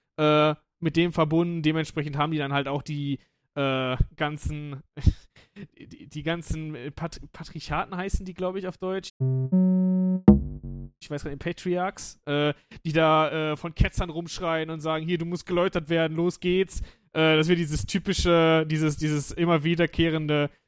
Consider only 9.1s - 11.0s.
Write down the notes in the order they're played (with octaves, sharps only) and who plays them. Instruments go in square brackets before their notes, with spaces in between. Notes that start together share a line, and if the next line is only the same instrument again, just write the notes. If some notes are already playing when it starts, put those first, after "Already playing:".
[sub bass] C3
F#3
[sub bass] G1 [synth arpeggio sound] C#2
[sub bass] F#1